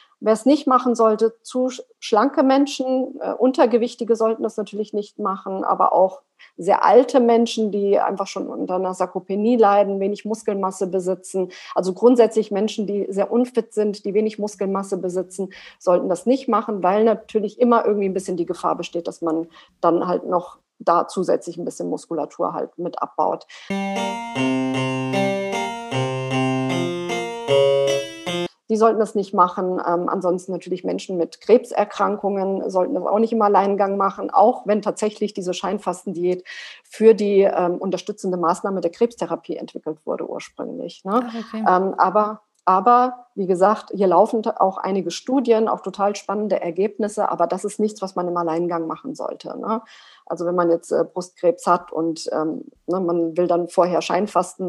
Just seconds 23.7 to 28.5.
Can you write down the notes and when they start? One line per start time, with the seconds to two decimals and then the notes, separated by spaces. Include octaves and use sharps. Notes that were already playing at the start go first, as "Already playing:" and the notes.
Already playing: G3
23.96 A#3
24.36 C3
24.74 C3
25.13 G3
25.53 A#3
25.92 C3
26.31 C3
26.70 F3
27.09 A#3
27.48 C#3
27.88 E4
28.27 F3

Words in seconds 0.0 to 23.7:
Wer es nicht machen sollte, zu schlanke Menschen, äh, Untergewichtige sollten das natürlich nicht machen, aber auch sehr alte Menschen, die einfach schon unter einer Sarkopenie leiden, wenig Muskelmasse besitzen. Also grundsätzlich Menschen, die sehr unfit sind, die wenig Muskelmasse besitzen, sollten das nicht machen, weil natürlich immer irgendwie ein bisschen die Gefahr besteht, dass man dann halt noch da zusätzlich ein bisschen Muskulatur halt mit abbaut.